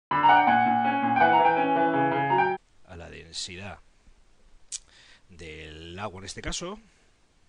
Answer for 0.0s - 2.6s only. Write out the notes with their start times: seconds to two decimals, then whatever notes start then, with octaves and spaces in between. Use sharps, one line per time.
0.11 D3 B5
0.23 A#5
0.29 D4 F#5
0.35 G5
0.47 A#2 F#5
0.66 A#2
0.84 C#4
1.02 A#2
1.16 G5
1.20 E3 F#5
1.33 A#5
1.39 E3
1.45 G5
1.56 C#4
1.76 E3
1.93 C#3
2.11 C#3
2.30 F#3 A#5
2.38 G5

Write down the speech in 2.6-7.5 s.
a la densidad del agua en este caso,